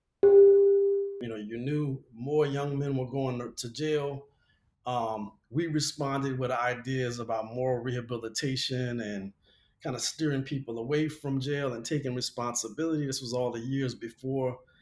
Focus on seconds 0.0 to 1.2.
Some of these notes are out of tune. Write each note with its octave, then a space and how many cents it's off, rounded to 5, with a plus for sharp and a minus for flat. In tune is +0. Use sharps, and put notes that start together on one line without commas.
G4 +25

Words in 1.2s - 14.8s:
You know, you knew more young men were going to jail. um, we responded with ideas about moral rehabilitation and kind of steering people away from jail and taking responsibility. This was all the years before,